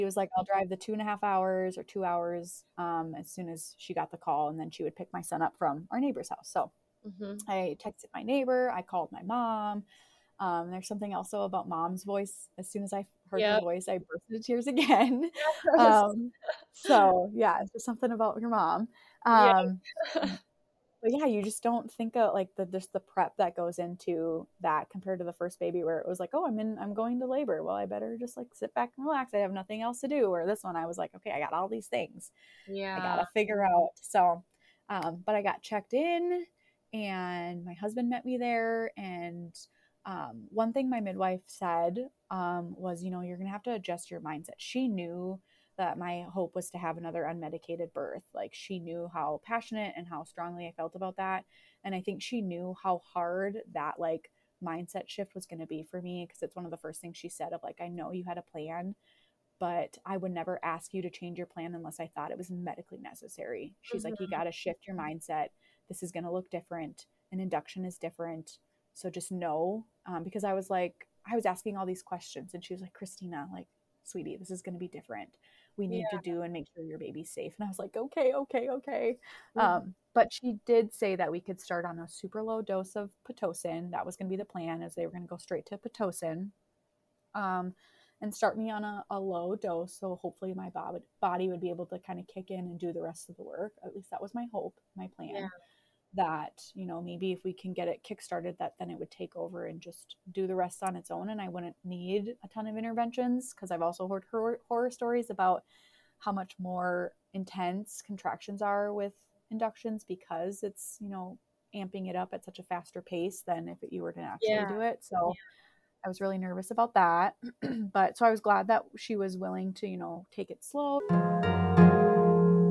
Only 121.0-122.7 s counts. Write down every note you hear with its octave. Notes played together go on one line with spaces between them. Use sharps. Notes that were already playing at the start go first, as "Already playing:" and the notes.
Already playing: G#4 B4
F3 G#3
F#2 A#4
F3 G#3 G#4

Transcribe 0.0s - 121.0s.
was like, I'll drive the two and a half hours or two hours um, as soon as she got the call. And then she would pick my son up from our neighbor's house. So mm-hmm. I texted my neighbor, I called my mom. Um, there's something also about mom's voice. As soon as I heard yep. her voice, I burst into tears again. um, so yeah, it's just something about your mom. Um, but yeah, you just don't think of like the just the prep that goes into that compared to the first baby where it was like, oh, I'm in, I'm going to labor. Well, I better just like sit back and relax. I have nothing else to do. Or this one, I was like, okay, I got all these things. Yeah, I gotta figure out. So, um, but I got checked in, and my husband met me there, and um, one thing my midwife said um, was, you know, you're gonna have to adjust your mindset. She knew that my hope was to have another unmedicated birth. Like she knew how passionate and how strongly I felt about that. And I think she knew how hard that like mindset shift was going to be for me because it's one of the first things she said of like I know you had a plan, but I would never ask you to change your plan unless I thought it was medically necessary. She's mm-hmm. like you mm-hmm. got to shift your mindset. This is going to look different. An induction is different. So just know um, because I was like I was asking all these questions and she was like Krystina like sweetie this is going to be different we need yeah. to do and make sure your baby's safe. And I was like, okay, okay, okay. Mm-hmm. Um, but she did say that we could start on a super low dose of Pitocin. That was going to be the plan, as they were going to go straight to Pitocin. Um, and start me on a, a low dose. So hopefully my body, body would be able to kind of kick in and do the rest of the work. At least that was my hope, my plan. Yeah. That, you know, maybe if we can get it kickstarted, that then it would take over and just do the rest on its own. And I wouldn't need a ton of interventions because I've also heard horror, horror stories about how much more intense contractions are with inductions because it's, you know, amping it up at such a faster pace than if you were to actually yeah. do it. So yeah. I was really nervous about that. but so I was glad that she was willing to, you know, take it slow